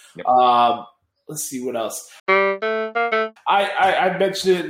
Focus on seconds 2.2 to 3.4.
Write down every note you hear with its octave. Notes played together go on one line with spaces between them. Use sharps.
G3
A3
A#3
A3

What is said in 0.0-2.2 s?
Yep. Um, let's see what else.